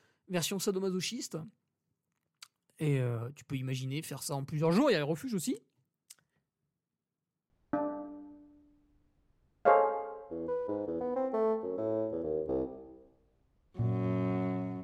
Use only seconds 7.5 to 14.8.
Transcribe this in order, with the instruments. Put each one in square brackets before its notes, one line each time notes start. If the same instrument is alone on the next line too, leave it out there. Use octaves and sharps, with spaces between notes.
[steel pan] D4
G#4 A4 C5 C#5 D#5 F5
[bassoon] E2
B4
G#2
E2
B3
C4
A3
F#2
A2
E2
D#2
C2
[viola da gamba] F#2 [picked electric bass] A#2